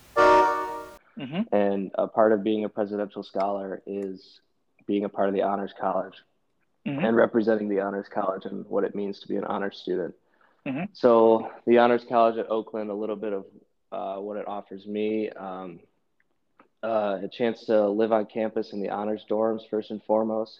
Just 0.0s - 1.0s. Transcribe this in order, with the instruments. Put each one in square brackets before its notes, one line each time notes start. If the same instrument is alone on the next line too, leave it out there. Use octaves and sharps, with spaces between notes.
[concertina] D#4 F#4 A#4 D5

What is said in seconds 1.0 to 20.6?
Mhm. And a part of being a presidential scholar is being a part of the honors college Mhm. and representing the honors college and what it means to be an honors student. Mhm. So the honors college at Oakland, a little bit of uh, what it offers me. Um, uh, a chance to live on campus in the honors dorms first and foremost.